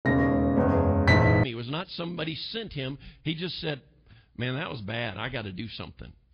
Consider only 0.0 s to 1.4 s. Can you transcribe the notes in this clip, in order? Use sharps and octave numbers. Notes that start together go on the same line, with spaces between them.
E1 D#2 C#3 G#3 C#4 A#6
F#1 E2 C#3 G#3 C#4
A#1 G#2 E3 G#3 B6